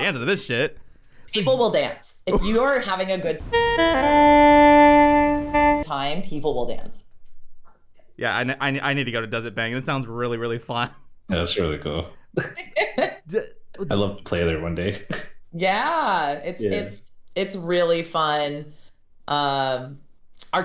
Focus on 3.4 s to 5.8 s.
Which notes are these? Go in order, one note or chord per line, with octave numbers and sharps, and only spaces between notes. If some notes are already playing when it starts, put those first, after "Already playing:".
A#4
E4
C4
D4
D4